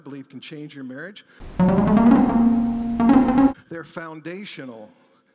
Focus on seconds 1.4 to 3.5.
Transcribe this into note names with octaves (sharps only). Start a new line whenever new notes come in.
F#3
G3
G#3
A3
A#3
B3
C#4
C4
A#3
A#3
C#4
C4
C4
C#4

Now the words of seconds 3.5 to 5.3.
They're foundational.